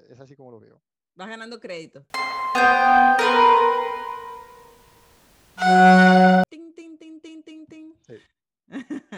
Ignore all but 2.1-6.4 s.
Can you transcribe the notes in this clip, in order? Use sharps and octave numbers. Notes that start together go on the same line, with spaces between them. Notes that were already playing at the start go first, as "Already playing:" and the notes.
C6
B3 C5 G5
A#4 B4 C6
F#3 F#5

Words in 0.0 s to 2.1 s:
Es así como lo veo. Vas ganando crédito.